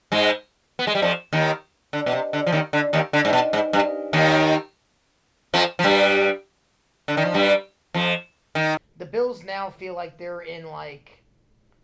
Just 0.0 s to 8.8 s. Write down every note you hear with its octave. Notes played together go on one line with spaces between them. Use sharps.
G#2 G#3
B3
G#3
G3
F2 F3
D#2 D#3
D3
B2
C3
D3
F3
D#2 D#3
D3
D#2 D#3
D3
G#2
B2
G#2
G2
D#2 D#3
F2 F3
F3
G2 G3
D3
D#3
F3
G2 G3
F2 F3
D#3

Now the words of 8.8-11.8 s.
the Bills now feel like they're in like